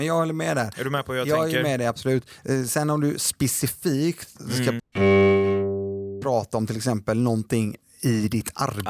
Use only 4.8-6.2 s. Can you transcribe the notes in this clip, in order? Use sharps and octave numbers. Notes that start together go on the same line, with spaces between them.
G2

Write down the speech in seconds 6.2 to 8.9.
prata om till exempel någonting i ditt arbete.